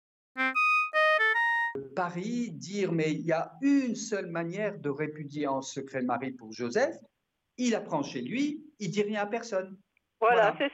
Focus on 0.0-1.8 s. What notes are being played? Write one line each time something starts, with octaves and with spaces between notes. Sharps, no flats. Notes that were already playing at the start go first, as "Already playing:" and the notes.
C4
D#6
D#5
A4
A#5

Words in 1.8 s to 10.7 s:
Paris dire, mais il y a une seule manière de répudier en secret Marie pour Joseph, il apprend chez lui, il dit rien à personne. Voilà, c'est